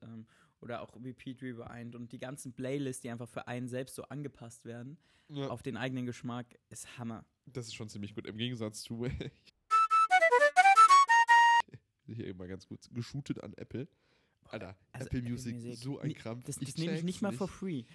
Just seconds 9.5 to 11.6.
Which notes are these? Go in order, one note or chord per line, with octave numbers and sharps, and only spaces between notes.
E6
E6
F#5
E5
B4
D5
F#5
G5
E6
C#6
A#5
A#5